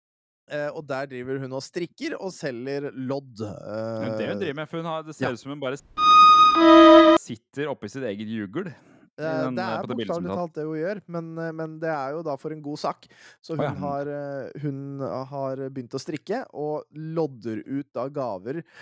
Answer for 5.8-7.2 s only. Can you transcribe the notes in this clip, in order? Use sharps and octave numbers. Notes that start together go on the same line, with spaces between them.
D#6
E4 D#5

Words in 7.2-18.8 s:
sitter oppi sitt eget jugel. eh, den, det eh, er på det bokstavelig talt det hun gjør, men, eh, men det er jo da for en god sak. Så hun, oh, ja. har, eh, hun har begynt å strikke, og lodder ut da gaver,